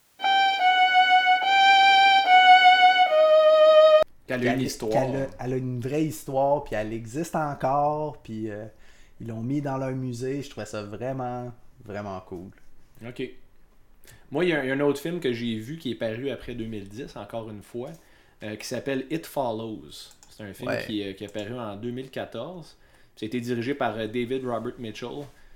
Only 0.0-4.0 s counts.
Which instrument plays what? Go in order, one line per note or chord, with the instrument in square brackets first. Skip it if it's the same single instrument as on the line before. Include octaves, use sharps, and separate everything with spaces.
[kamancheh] G5
F#5
G5
F#5
D#5